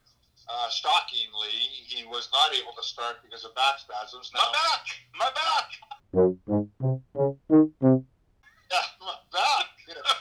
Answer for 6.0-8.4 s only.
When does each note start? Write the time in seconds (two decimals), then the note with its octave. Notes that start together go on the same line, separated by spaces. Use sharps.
6.15 F#2
6.48 G#2
6.82 C3
7.16 C#3
7.50 D#3
7.83 C3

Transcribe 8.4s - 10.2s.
Yeah, my back.